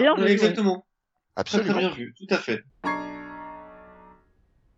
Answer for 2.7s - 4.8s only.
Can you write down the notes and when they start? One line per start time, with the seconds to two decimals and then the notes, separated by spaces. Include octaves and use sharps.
2.84 B1 D4 A#5 C#6 G#6 C7